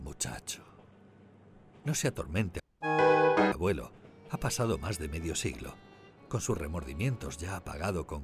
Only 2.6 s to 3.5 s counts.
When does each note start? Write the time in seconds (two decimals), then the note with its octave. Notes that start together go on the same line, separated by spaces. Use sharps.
2.83 D#3 G#5
2.99 G4 B4
3.37 G3 D#4 G#4 F#5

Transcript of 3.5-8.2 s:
abuelo. Ha pasado más de medio siglo. Con sus remordimientos ya ha pagado con